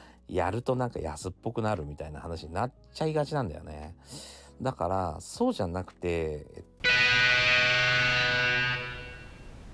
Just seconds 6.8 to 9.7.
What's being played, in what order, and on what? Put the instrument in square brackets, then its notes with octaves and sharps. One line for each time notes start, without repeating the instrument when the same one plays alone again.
[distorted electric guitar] B4 D#5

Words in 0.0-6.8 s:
やるとなんか安っぽくなるみたいな話になっちゃいがちなんだよね。だからそうじゃなくてえっ